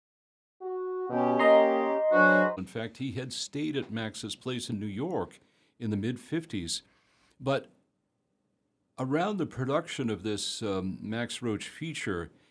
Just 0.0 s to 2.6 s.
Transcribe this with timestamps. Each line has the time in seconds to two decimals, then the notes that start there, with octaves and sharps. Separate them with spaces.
0.62 F#4
1.09 B2 C#4 G4
1.39 A#3 D#5 A#5 C6
2.12 F#3 D4 F#4 G#4 B4 C5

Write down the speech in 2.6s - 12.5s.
In fact, he had stayed at Max's place in New York in the mid 50s. But around the production of this um, Max Roach feature,